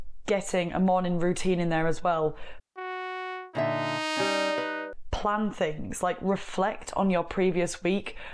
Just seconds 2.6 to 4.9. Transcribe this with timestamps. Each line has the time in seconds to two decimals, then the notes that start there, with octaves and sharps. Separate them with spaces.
2.77 F#4
3.55 A#2 D3 D#4 E5
4.17 G3 C#4
4.58 B4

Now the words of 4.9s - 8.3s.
plan things, like reflect on your previous week